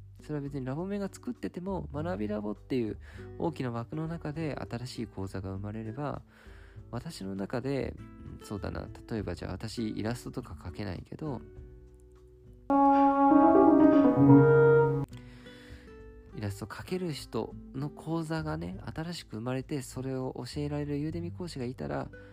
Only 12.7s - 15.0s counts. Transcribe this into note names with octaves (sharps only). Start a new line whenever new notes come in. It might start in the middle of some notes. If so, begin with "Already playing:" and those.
Already playing: C#4
D#4
E4
G4
D#4
D#4
C#4
B3
C#3
C#3 A#4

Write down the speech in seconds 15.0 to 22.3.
イラスト描ける人の講座がね新しく生まれてそれを教えられるユーデミ講師がいたら